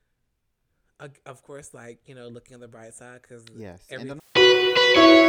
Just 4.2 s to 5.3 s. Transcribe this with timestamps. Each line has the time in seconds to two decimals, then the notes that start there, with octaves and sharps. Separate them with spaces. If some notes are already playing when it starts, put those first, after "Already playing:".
4.37 F#4 B4
4.77 B4
4.96 E4 C#5